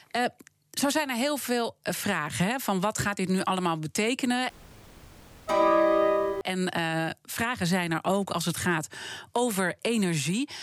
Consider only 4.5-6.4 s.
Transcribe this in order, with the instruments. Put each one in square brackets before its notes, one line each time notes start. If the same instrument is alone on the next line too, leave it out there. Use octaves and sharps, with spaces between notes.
[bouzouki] G3 E4 G4 [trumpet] D#5